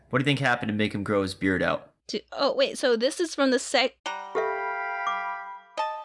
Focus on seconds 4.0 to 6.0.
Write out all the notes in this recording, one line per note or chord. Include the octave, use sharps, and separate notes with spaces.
G3 F#5 A#5
G4 A4 E5 F5 G5 B5
D6
D#5 A5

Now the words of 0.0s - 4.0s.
What do you think happened to make him grow his beard out? To, oh wait, so this is from the sec.